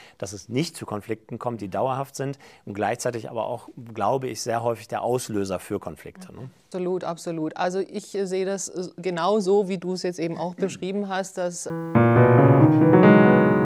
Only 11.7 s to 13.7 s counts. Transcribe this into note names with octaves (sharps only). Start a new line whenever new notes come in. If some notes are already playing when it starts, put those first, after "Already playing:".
Already playing: E3
A#2
B2
C#3
D#3
E3
F#3
G#3
B3